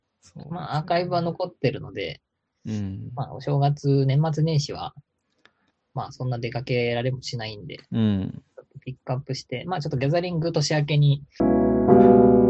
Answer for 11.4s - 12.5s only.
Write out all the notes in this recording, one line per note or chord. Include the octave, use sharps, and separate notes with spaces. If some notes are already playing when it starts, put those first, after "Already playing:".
Already playing: C#2 B2 F#3 C#4 E4
C#2 B2 G3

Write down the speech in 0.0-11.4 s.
そう。まあ、アーカイブは残ってるので、うん。まあ、お正月、年末年始は、まあ、そんな出かけられもしないんで、うん。ピックアップして、まあちょっとギャザリング年明けに